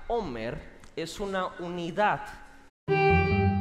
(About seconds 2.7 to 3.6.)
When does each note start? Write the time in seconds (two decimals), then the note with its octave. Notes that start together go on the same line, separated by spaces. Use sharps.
2.88 D#3 G4
3.10 F2 F3
3.31 G2 G3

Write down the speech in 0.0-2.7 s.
Homer es una unidad